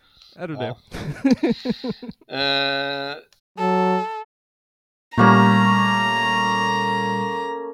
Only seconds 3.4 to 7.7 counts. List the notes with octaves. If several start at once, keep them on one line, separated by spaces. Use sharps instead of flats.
F#3 A4
A#2 G3 A3 A#3 C#4 A#5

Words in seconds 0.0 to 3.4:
Är du det? Eh,